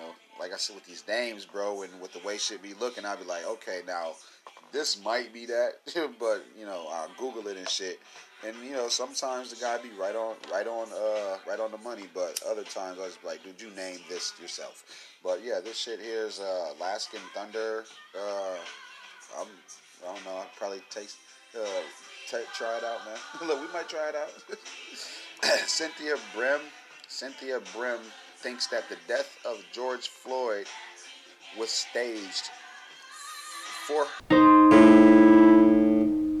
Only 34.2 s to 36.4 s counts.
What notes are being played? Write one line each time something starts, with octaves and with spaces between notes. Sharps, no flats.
D#4 C5
A2 E4